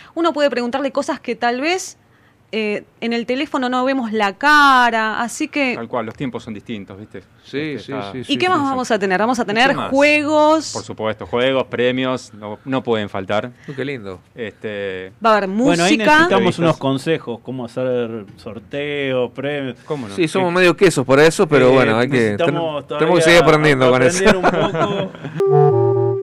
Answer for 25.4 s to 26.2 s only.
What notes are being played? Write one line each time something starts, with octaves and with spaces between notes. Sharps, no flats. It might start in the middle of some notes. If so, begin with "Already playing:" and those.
Already playing: G4
D3
A#2
A#2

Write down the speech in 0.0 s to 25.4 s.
uno puede preguntarle cosas que tal vez eh, en el teléfono no vemos la cara, así que... Tal cual, los tiempos son distintos, ¿viste? Sí, Este, sí, está- sí, ¿Y qué más vamos a tener? Vamos a ¿Y tener juegos, Por supuesto, juegos, premios, no, no pueden faltar. Uy, qué lindo. Este, va a haber música. Bueno, ahí necesitamos unos consejos, cómo hacer sorteos, premios. ¿Cómo no? Sí, somos medio quesos para eso, pero Eh, bueno, hay que tenemos que seguir aprendiendo con eso. aprender un poco.